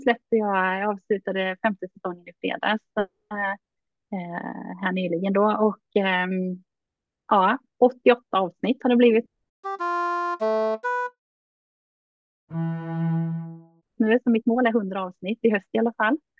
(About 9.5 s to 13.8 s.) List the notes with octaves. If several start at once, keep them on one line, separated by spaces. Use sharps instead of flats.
G4
F4
A3
B4
E3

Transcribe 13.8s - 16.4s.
nu, så mitt mål är 100 avsnitt i höst i alla fall.